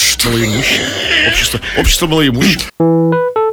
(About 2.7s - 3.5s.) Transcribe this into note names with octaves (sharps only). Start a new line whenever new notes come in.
E3
B4
A4